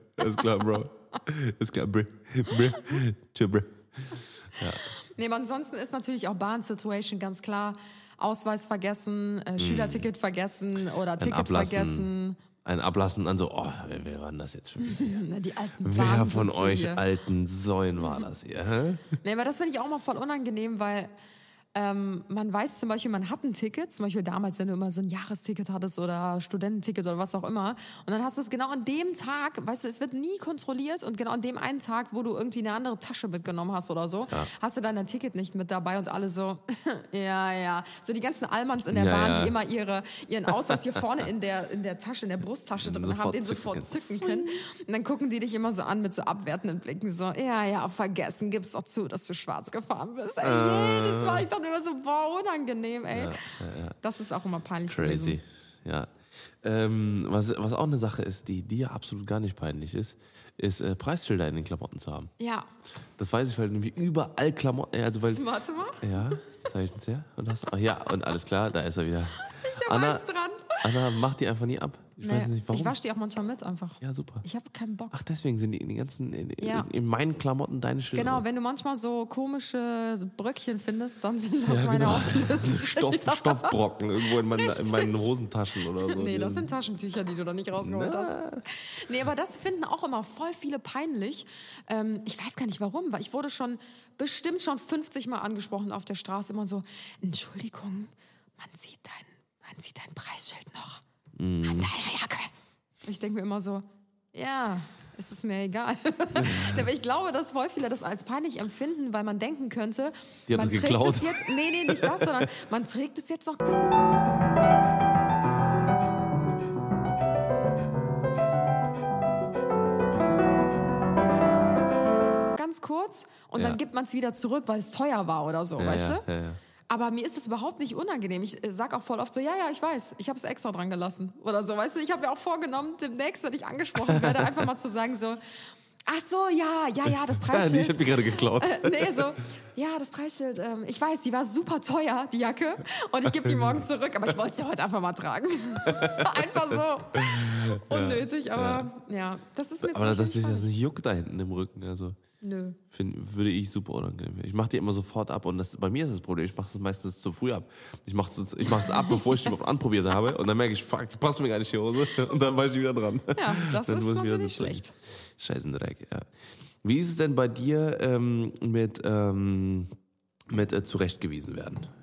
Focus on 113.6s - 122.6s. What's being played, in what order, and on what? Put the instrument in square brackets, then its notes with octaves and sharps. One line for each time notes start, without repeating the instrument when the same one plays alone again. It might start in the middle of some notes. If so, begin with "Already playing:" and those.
Already playing: [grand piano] A1 B4
F#3 G5
F#3
A5
A1
E2 G5
F#1
E2
G3 E5
F#5
E2 G5
E2
E2 G5
E2
E2 A5
B2
E1 G5
F#3
G3 F#5
E2
E2
D3
F#3
F#3
B2
C2
C3 F#5
C3 E5
C3 D5
B3 C5
D2 C5
D2
C3 B4
D2
C4 C5
C4 E5
D3 F#5
D3 G5
B3
B3
G5
G2
B3 E5
F#3
C4 B4
F#2 A4
C4
B1 B4
A2
E4
E3
B1 F#4
B3
F#1
B3
F#2
G3 E4
E3 D4
E4
G2
G2
C4 E4
C4
A3
C4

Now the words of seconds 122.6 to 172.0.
ganz kurz und Ja. dann gibt man es wieder zurück, weil es teuer war oder so, Ja, weißt ja, du? Aber mir ist es überhaupt nicht unangenehm. Ich äh, sag auch voll oft so, ja, ja, ich weiß, ich habe es extra dran gelassen oder so, weißt du? Ich habe mir auch vorgenommen, demnächst, wenn ich angesprochen werde, einfach mal zu sagen so, Ach so, ja, ja, ja, das Ja, Preisschild. ich hab die gerade geklaut. Äh, nee, so, ja, das Preisschild, ähm, ich weiß, die war super teuer, die Jacke. Und ich gebe die morgen zurück, aber ich wollte sie heute einfach mal tragen. einfach so. Unnötig, aber ja, das ist mir Aber zum dass sich das nicht juckt da hinten im Rücken, also Nö. find, würde ich super unangenehm. Ich mache die immer sofort ab und das, bei mir ist das Problem, ich mache das meistens zu früh ab. Ich mache es ich mach's ab, bevor ich die überhaupt anprobiert habe und dann merke ich, fuck, die passt mir gar nicht die Hose und dann war ich wieder dran. Ja, das Dann ist natürlich schlecht. Scheißen Dreck, ja. Wie ist es denn bei dir ähm, mit, ähm, mit äh, zurechtgewiesen werden?